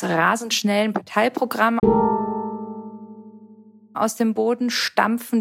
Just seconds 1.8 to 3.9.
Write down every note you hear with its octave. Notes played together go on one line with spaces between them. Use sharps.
G#3 A3 G4 A4 A#4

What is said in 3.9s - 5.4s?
aus dem Boden stampfen.